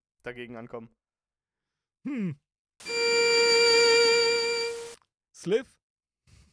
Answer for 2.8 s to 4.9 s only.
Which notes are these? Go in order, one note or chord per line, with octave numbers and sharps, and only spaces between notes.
A#4 D7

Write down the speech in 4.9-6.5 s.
Slith?